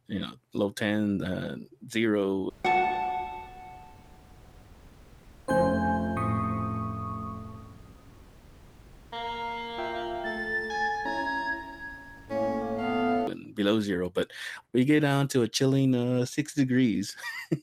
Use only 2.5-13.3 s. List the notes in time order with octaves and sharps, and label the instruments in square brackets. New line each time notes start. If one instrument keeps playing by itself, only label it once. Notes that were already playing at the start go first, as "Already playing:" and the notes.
[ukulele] F#5 A5
[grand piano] F1 C#4 [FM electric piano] C5 G#5 G6
[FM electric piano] A2 C#6 D#6
[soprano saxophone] A#3
[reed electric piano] F4 E5 G5
[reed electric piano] A3 A4 [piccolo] A6
[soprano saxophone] G#5
[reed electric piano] C#4 E4 [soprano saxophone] A#5 [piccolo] G#6
[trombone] A2 [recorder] A#3 [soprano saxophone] C#4
[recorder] B3 [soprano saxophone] A4 [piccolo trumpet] F5